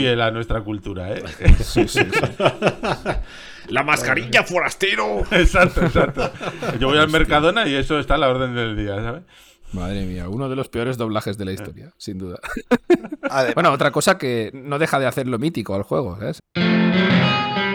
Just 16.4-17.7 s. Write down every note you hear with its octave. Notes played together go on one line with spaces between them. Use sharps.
F3 A3
F#3 G3
C3 F3 G3 G#3 B3 C4
G#4
G3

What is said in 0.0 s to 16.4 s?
fiel a nuestra cultura, ¿eh? Sí, sí, sí. ¡La mascarilla, forastero! Exacto, exacto. Yo voy al Mercadona y eso está a la orden del día, ¿sabes? Madre mía, uno de los peores doblajes de la historia, sin duda. Además, Bueno, otra cosa que no deja de hacerlo mítico al juego, ¿sabes?